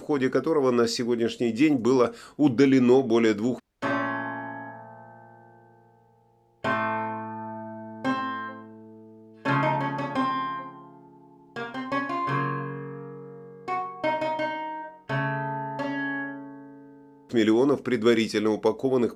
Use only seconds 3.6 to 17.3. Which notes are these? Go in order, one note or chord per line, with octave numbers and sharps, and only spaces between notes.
A#2 F3 A3 C#4
A2 A3 C4
C4
C#3 F3 A3 C#4
D#4
C#4
C#4
C4
A#3
C4
C#4
F4
C#3 F#3 A#3
F#4
D#4
D#4
D#4
C#3 A3
C#4